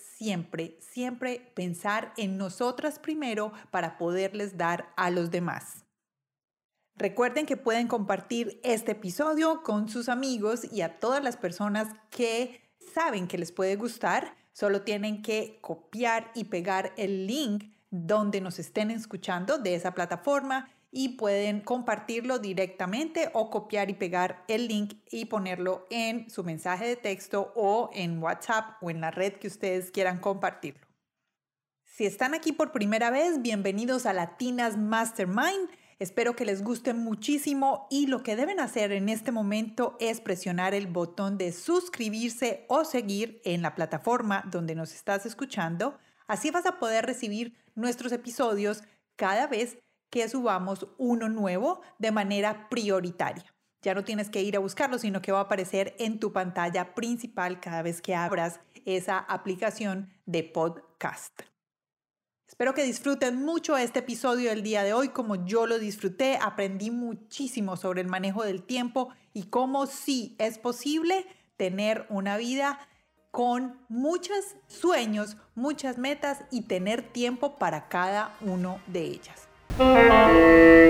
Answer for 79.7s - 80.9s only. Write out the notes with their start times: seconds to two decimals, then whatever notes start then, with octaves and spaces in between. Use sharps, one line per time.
79.79 C4
79.95 A#3
80.10 A3
80.26 E3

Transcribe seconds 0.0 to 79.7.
siempre, siempre pensar en nosotras primero para poderles dar a los demás. Recuerden que pueden compartir este episodio con sus amigos y a todas las personas que saben que les puede gustar. Solo tienen que copiar y pegar el link donde nos estén escuchando de esa plataforma y pueden compartirlo directamente o copiar y pegar el link y ponerlo en su mensaje de texto o en WhatsApp o en la red que ustedes quieran compartirlo. Si están aquí por primera vez, bienvenidos a Latinas Mastermind. Espero que les guste muchísimo y lo que deben hacer en este momento es presionar el botón de suscribirse o seguir en la plataforma donde nos estás escuchando. Así vas a poder recibir nuestros episodios cada vez que subamos uno nuevo de manera prioritaria. Ya no tienes que ir a buscarlo, sino que va a aparecer en tu pantalla principal cada vez que abras esa aplicación de podcast. Espero que disfruten mucho este episodio del día de hoy como yo lo disfruté. Aprendí muchísimo sobre el manejo del tiempo y cómo sí es posible tener una vida con muchos sueños, muchas metas y tener tiempo para cada uno de ellas.